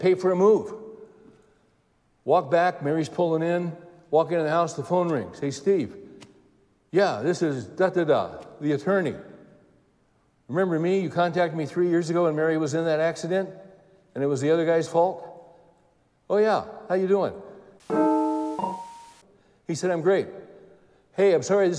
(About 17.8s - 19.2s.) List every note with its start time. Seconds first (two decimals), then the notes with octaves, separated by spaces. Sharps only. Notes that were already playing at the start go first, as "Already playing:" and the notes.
17.90 D#4 A4
18.59 A#5